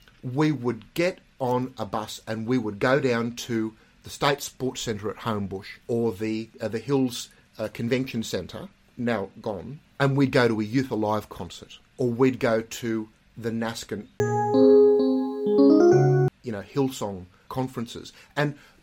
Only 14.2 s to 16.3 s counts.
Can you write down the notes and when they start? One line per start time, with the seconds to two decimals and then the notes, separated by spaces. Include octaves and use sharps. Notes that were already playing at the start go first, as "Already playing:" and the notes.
Already playing: A#2 G#4
14.54 C4
14.99 C4
15.46 G#3
15.58 C#4
15.70 D#4
15.80 F4
15.92 C#3 F#4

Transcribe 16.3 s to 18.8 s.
you know, Hillsong conferences. And